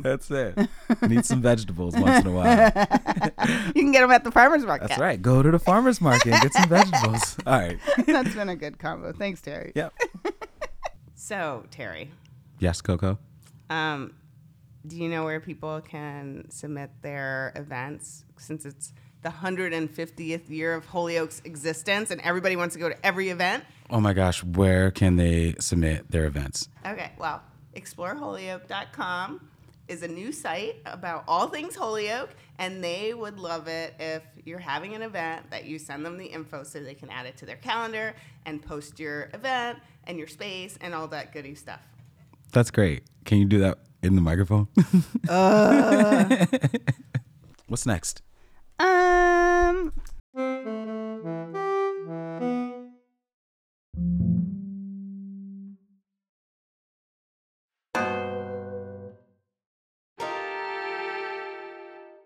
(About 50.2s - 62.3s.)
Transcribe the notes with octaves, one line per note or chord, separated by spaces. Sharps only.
C4
A3
A3
E3
G4
E3
B3
D2 F3
F#2 A#2 E3 F3 A3
G3
G2 B2 A#3 B4 C5
D#4 F4 G4 A4 A#4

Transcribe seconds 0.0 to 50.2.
That's it. Need some vegetables once in a while. You can get them at the farmers market. That's right. Go to the farmer's market and get some vegetables. All right. That's been a good combo. Thanks, Terry. Yep. So, Terry, Yes, Koco. um, do you know where people can submit their events since it's the 150th year of Holyoke's existence and everybody wants to go to every event? Oh my gosh, where can they submit their events? Okay, well, exploreholyoke.com is a new site about all things Holyoke, and they would love it if you're having an event that you send them the info so they can add it to their calendar and post your event and your space and all that goody stuff. That's great. Can you do that in the microphone? Uh. What's next? Um,